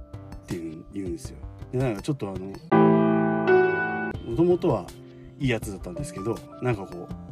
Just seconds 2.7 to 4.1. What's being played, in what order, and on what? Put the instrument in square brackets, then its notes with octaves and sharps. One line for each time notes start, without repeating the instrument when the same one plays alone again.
[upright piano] A2 E3 G4
F#4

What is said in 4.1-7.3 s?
もともとはいいやつだったんですけどなんかこう